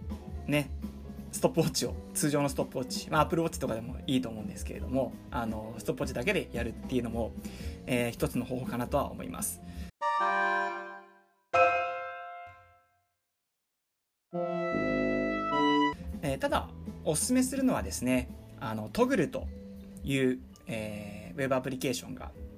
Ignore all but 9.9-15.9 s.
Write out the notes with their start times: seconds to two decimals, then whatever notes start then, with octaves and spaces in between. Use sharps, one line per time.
10.02 D5 A#5
10.20 G3 F4 G5
11.53 C5 F5 E6 D#7
14.34 F3 E5
14.72 G#1
15.52 D3 B5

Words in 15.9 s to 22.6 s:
えー、ただ、おすすめするのはですね、あの、トグルという、えー、ウェブアプリケーションが